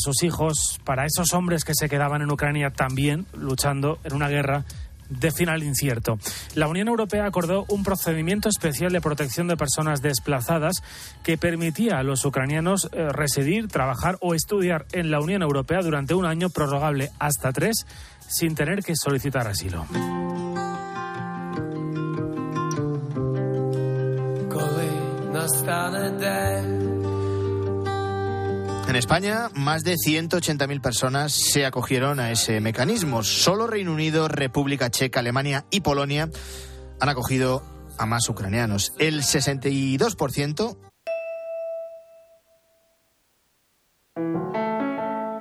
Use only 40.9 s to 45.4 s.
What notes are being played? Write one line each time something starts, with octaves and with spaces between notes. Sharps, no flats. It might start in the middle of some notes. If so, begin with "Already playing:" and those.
E5
E3
D1
A3
C#4
A3